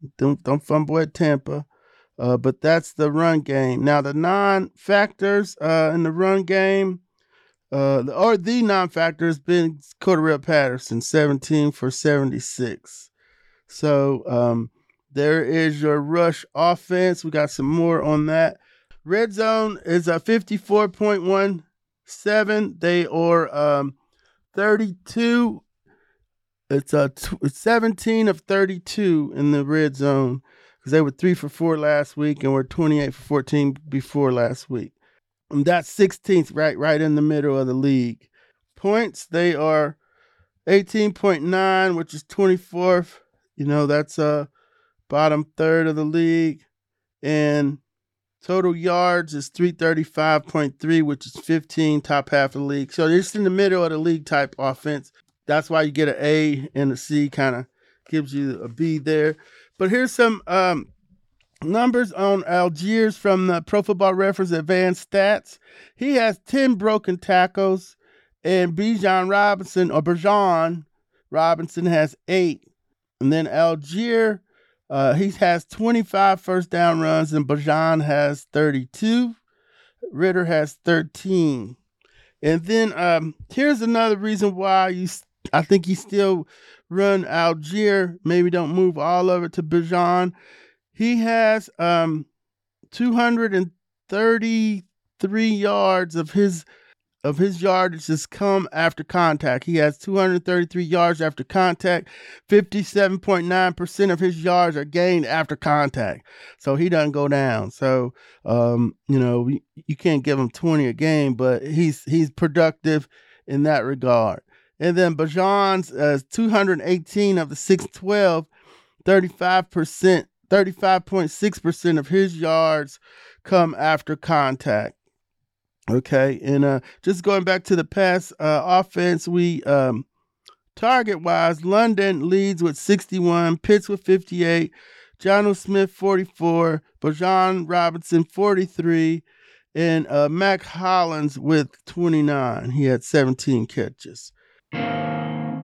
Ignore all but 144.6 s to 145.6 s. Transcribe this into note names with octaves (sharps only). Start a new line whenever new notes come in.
D#3 A#3 C4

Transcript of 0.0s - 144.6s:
Don't don't fumble at Tampa. Uh, but that's the run game. Now, the non factors uh, in the run game, uh, or the non factor has been Cordarrelle Patterson, 17 for 76. So um, there is your rush offense. We got some more on that. Red zone is a 54.17. They are um, 32. It's a t- 17 of 32 in the red zone because they were three for four last week and were 28 for 14 before last week. And that's 16th, right, right in the middle of the league. Points, they are 18.9, which is 24th. You know, that's uh bottom third of the league. And total yards is 335.3, which is 15, top half of the league. So just in the middle of the league type offense. That's why you get an A and a C kind of gives you a B there. But here's some um, numbers on Allgeiers from the Pro Football Reference Advanced Stats. He has 10 broken tackles, and Bijan Robinson, or Bijan Robinson, has eight. And then Allgeier, uh, he has 25 first down runs, and Bijan has 32. Ridder has 13. And then um, here's another reason why you I think he still run Allgeier. Maybe don't move all of it to Bijan. He has um 233 yards of his of his yardage has come after contact. He has 233 yards after contact. 57.9% of his yards are gained after contact. So he doesn't go down. So, um, you know, you can't give him 20 a game, but he's he's productive in that regard. And then Bijan's uh, 218 of the 612, 35%, 35.6% of his yards come after contact. Okay, and uh, just going back to the pass uh, offense, we um, target wise, London leads with 61, Pitts with 58, Jonnu Smith 44, Bijan Robinson 43, and uh, Mack Hollins with 29. He had 17 catches.